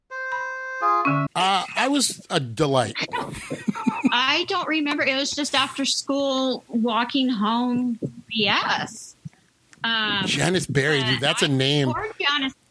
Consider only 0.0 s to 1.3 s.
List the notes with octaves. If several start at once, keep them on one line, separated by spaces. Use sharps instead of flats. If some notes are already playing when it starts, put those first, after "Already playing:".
C5
B5
F4 G#4
D3 C#4 E5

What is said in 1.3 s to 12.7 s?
Uh, I was a delight. I don't remember. It was just after school, walking home. Yes. Um, Janice Berry, dude, that's a name. Poor Janice.